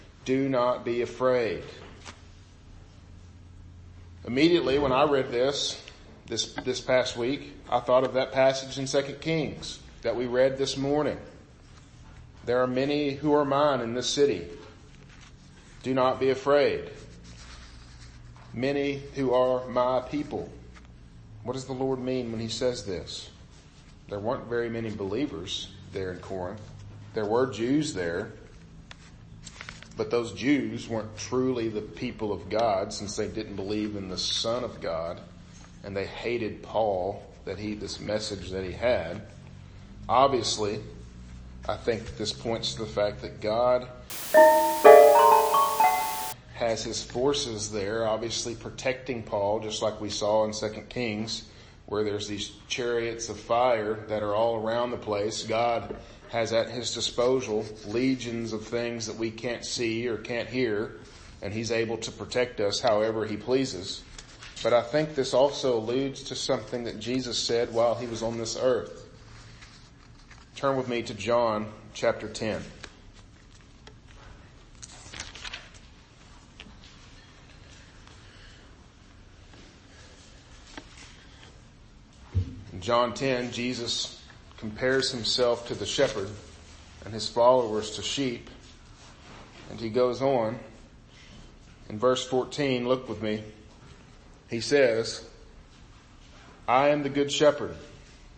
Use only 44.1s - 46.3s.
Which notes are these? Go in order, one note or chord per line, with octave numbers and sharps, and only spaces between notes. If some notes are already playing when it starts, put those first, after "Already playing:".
E4 D#5
G#4 A4 D5 D#5 F5 G#5
A#5 C6
A5
C#6
F#5 A5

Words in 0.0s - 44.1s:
Do not be afraid. Immediately when I read this, this, this past week, I thought of that passage in 2 Kings that we read this morning. There are many who are mine in this city. Do not be afraid. Many who are my people. What does the Lord mean when he says this? There weren't very many believers there in Corinth. There were Jews there, but those Jews weren't truly the people of God since they didn't believe in the Son of God and they hated Paul that he, this message that he had. Obviously, I think this points to the fact that God